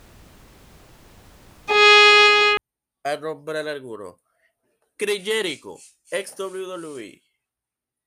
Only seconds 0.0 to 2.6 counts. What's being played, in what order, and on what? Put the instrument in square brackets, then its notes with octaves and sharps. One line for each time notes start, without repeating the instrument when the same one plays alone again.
[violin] G#4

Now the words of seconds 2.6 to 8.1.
a nombrar algunos. Chris ex WWE.